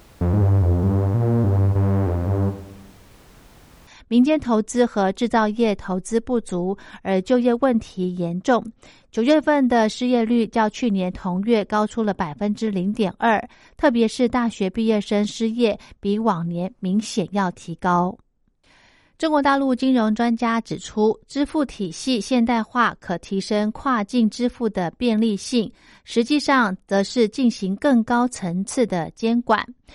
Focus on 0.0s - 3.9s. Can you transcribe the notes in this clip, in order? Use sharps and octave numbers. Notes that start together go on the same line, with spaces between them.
F2
G#2
G2
F2
G2
A#2
G2
G2
F2
G2